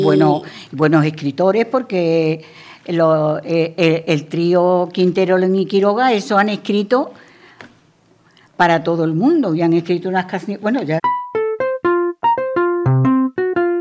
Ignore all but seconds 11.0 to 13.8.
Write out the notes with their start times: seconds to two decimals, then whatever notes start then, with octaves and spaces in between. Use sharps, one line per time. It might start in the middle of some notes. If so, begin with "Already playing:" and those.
11.04 B5
11.35 A4
11.60 C5
11.85 F4
12.24 A#5
12.38 C5
12.56 F4
12.86 C3
13.05 C4
13.38 F#4
13.56 F4